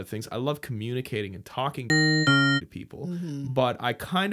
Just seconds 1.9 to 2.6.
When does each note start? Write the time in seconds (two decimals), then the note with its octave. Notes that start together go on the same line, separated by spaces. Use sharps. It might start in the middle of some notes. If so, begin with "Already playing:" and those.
Already playing: D#3 A#6
2.27 C#3 F6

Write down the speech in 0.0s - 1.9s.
of things i love communicating and talking